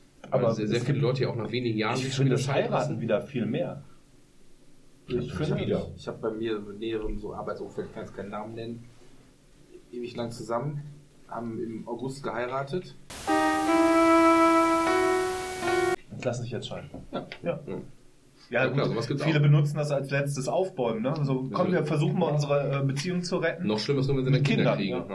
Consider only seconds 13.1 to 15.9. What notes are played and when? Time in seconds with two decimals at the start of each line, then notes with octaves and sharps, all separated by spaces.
13.27 D#4 G4
13.67 E4
14.87 F#4
15.62 F4
15.67 F#4